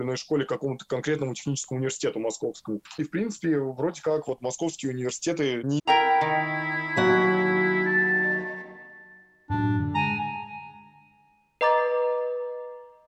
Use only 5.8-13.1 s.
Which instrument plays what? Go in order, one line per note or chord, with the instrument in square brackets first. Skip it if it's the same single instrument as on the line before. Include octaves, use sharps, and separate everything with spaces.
[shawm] E4 [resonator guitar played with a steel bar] A#4 G5 A#5
[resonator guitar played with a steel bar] D#3
[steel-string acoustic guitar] D#2 F#3 F#5
[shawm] A5
[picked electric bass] F#2 A2 F#3 [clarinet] D4
[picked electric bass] D3
[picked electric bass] G#3 [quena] G#5 [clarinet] A#5
[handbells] B4 D#5 A#5 D6 A6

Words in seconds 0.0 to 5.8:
иной школе к какому-то конкретному техническому университету московскому. И, в принципе, вроде как вот московские университеты не